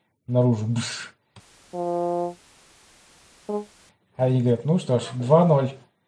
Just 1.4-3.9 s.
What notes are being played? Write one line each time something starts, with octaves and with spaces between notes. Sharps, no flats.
F3
G#3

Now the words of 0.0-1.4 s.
наружу. Бш.